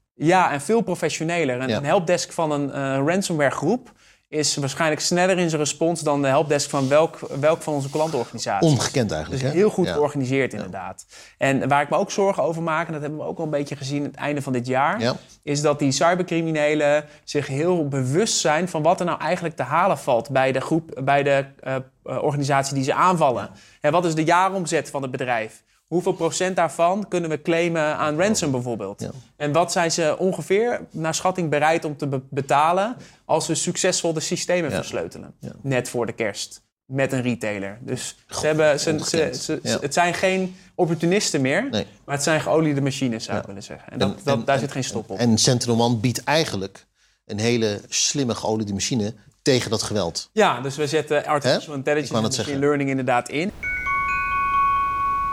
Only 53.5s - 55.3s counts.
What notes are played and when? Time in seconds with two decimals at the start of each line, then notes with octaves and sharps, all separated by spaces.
53.63 F#6 C#7
53.77 C7
53.86 C#6 C#7
54.08 F#6 D#7
54.31 C#6
54.54 C#6
54.76 C#6
55.00 C#6